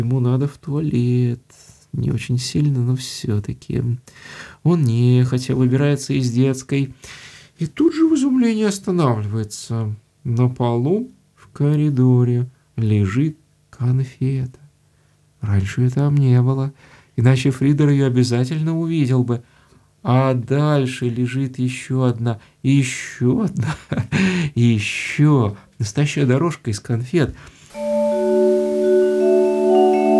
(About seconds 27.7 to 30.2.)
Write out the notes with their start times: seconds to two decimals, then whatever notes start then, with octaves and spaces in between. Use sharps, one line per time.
27.74 A3 D5
27.93 A3
28.11 F#4
28.29 D4
28.47 A3
28.66 A3
28.84 F#4
29.02 D4
29.20 A3 E5
29.38 A3
29.45 E5
29.57 F#4
29.69 F#5
29.75 D4
29.93 A3 E5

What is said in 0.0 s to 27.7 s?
ему надо в туалет. Не очень сильно, но все-таки. Он нехотя выбирается из детской и тут же в изумлении останавливается. На полу в коридоре лежит конфета. Раньше ее там не было, иначе Фридер ее обязательно увидел бы. А дальше лежит еще одна, и еще одна, и еще. Настоящая дорожка из конфет.